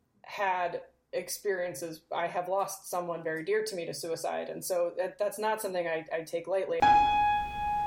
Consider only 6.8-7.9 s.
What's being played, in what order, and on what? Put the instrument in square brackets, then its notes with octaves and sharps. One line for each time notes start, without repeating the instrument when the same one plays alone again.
[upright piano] G#5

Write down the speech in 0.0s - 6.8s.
had experiences. I have lost someone very dear to me to suicide, and so that, that's not something I, I take lightly.